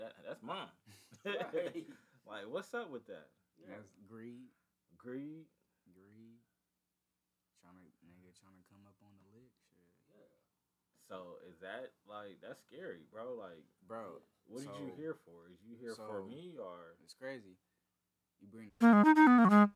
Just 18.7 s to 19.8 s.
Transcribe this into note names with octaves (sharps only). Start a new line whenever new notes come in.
A#3
G#3
D#4
D#4
B3
A#3
F#3
G#3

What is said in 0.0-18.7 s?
that, that's mine. Right. like what's up with that? Yeah. That's greed, Greed. greed. Trying to nigga trying to come up on the lick, shit. Yeah. So is that like that's scary, bro? Like Bro, what did you So- here for? Is you here for me or it's crazy. You bring